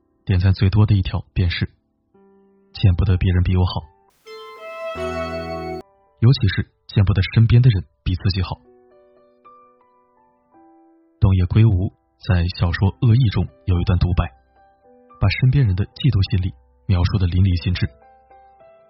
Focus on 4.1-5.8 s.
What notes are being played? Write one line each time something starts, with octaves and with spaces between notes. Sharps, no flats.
A4 C6
E5
E2 F#4 C#7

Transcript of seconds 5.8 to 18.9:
尤其是见不得身边的人比自己好。东野圭吾在小说《恶意》中有一段独白，把身边人的嫉妒心理描述的淋漓尽致。